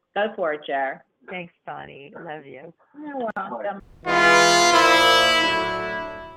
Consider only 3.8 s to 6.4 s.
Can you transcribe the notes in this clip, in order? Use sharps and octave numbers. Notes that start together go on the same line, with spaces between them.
E3 G#3 B3 F4
A#2 F3 A#3 E4
A2 F#3 A3 D4 E4